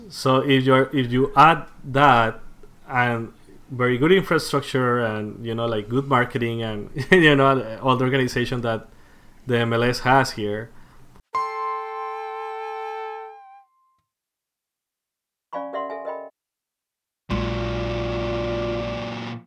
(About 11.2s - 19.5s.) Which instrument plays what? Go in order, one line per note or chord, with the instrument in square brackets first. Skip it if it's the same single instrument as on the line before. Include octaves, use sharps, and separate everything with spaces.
[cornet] A4 [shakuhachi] G5 [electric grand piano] C6
[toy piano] C#4 D5 F5 G#5 B5 C#6
G4 A#4 D5 E5 F#5 C6
A4 E5 G#5
A#4 D#5 G5 B5
[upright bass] A#1 G#3 [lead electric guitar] A#2 F#3 [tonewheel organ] F4 [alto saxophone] D5